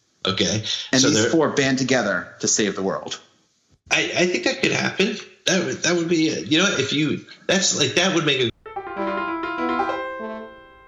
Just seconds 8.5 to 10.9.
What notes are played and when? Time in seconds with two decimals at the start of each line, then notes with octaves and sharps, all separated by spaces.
8.66 A4
8.76 G4
8.87 F4
8.96 G3 E4
9.07 F4
9.17 F4
9.28 E4
9.43 F4
9.58 B3 E4
9.69 F4
9.79 G4
9.89 C5
10.20 A3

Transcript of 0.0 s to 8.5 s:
Okay. And so these four band together to save the world. I, I think that could happen. That would that would be you know if you that's like that would make a